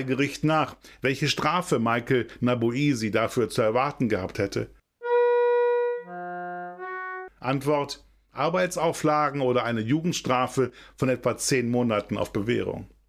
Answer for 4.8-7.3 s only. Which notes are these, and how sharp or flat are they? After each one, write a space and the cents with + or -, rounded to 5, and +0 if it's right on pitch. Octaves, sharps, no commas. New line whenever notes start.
B4 -40
F3 +25
F#4 +5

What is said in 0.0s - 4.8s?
Gericht nach, welche Strafe Michael Naboisi dafür zu erwarten gehabt hätte.